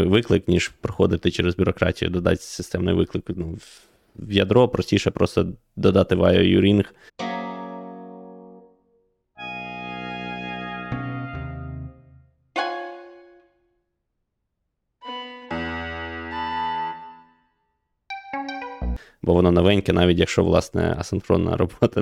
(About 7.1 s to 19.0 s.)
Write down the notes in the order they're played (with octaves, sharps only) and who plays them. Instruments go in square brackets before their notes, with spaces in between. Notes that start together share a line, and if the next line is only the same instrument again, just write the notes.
[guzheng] F#3 A#3 C#4 G#4 C#5 E5
[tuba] B1 [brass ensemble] D#5 F5 [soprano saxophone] G#5
[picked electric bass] B2 B3 C#4
D#2 C3
[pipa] F4 C#5 F#5 G#5
[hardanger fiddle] B3 B5
[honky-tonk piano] E2 [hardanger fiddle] F#5
[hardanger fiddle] A5 B5
[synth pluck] G5
C#4
G5
B4
B1